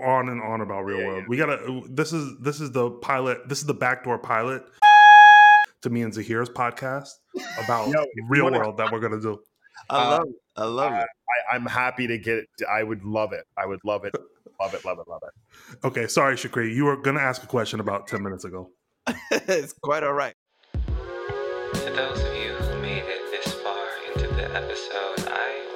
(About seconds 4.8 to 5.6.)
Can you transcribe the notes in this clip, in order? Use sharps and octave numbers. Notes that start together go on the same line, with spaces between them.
G#5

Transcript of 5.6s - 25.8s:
to me and Zahir's podcast about Yo, Real wanna- World that we're gonna do. I Uh, love it. I love it. I, I'm happy to get. it. I would love it. I would love it. Love it. Love it. Love it. Okay, sorry, Shakri. You were gonna ask a question about ten minutes ago. it's quite all right. To those of you who made it this far into the episode, I